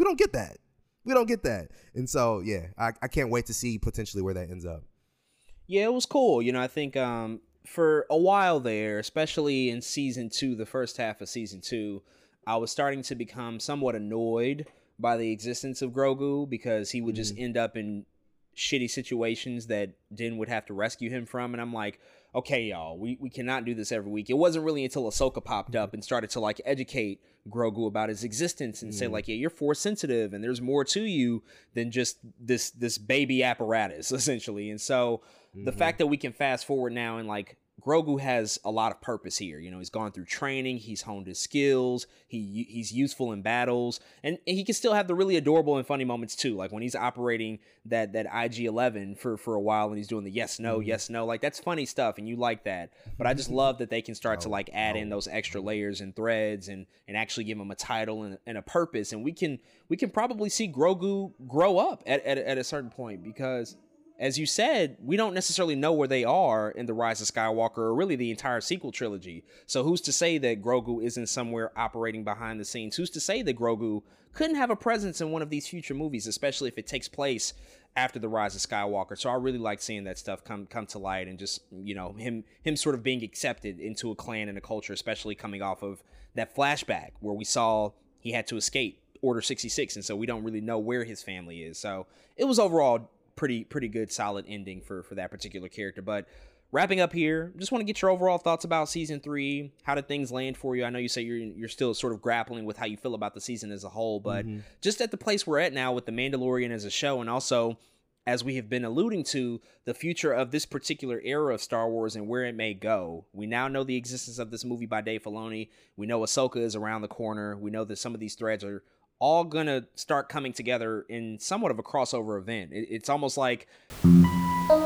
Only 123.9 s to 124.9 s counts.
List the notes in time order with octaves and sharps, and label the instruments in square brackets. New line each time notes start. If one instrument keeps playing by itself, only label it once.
[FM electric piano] F2
B5
D#4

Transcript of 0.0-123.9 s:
we don't get that we don't get that. And so, yeah, I, I can't wait to see potentially where that ends up. Yeah, it was cool. You know, I think um, for a while there, especially in season two, the first half of season two, I was starting to become somewhat annoyed by the existence of Grogu because he would just mm-hmm. end up in shitty situations that Din would have to rescue him from. And I'm like, okay, y'all, we, we cannot do this every week. It wasn't really until Ahsoka popped up and started to like educate Grogu about his existence and say mm-hmm. like, yeah, you're force sensitive and there's more to you than just this this baby apparatus essentially. And so the mm-hmm. fact that we can fast forward now and like Grogu has a lot of purpose here. You know, he's gone through training, he's honed his skills, he he's useful in battles, and, he can still have the really adorable and funny moments too. Like when he's operating that that IG Eleven for for a while and he's doing the yes no mm-hmm. yes no, like that's funny stuff, and you like that. But I just love that they can start to oh, like add in oh. those extra layers and threads and and actually give him a title and, and a purpose, and we can we can probably see Grogu grow up at at, at a certain point because as you said, we don't necessarily know where they are in the Rise of Skywalker or really the entire sequel trilogy. So who's to say that Grogu isn't somewhere operating behind the scenes? Who's to say that Grogu couldn't have a presence in one of these future movies, especially if it takes place after the Rise of Skywalker? So I really like seeing that stuff come come to light and just you know him him sort of being accepted into a clan and a culture, especially coming off of that flashback where we saw he had to escape Order 66 and so we don't really know where his family is. So it was overall pretty pretty good solid ending for for that particular character but wrapping up here just want to get your overall thoughts about season three how did things land for you i know you say you're you're still sort of grappling with how you feel about the season as a whole but mm-hmm. just at the place we're at now with the mandalorian as a show and also as we have been alluding to the future of this particular era of Star Wars and where it may go. We now know the existence of this movie by Dave Filoni. We know Ahsoka is around the corner. We know that some of these threads are all gonna start coming together in somewhat of a crossover event. It, it's almost like